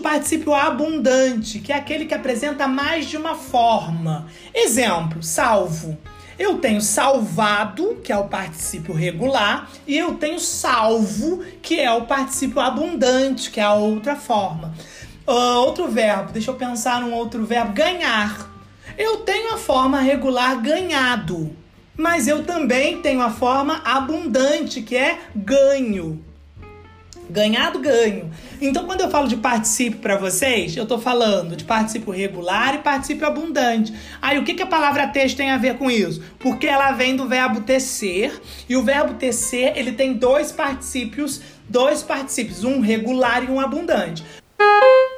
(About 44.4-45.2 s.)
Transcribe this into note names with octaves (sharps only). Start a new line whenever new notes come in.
G#4
C5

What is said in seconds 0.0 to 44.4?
o particípio abundante, que é aquele que apresenta mais de uma forma. Exemplo, salvo. Eu tenho salvado, que é o particípio regular, e eu tenho salvo, que é o particípio abundante, que é a outra forma. Uh, outro verbo, deixa eu pensar num outro verbo. Ganhar. Eu tenho a forma regular ganhado, mas eu também tenho a forma abundante, que é ganho. Ganhado, ganho. Então, quando eu falo de particípio para vocês, eu estou falando de particípio regular e particípio abundante. Aí, o que, que a palavra texto tem a ver com isso? Porque ela vem do verbo tecer, e o verbo tecer, ele tem dois particípios, dois particípios, um regular e um abundante.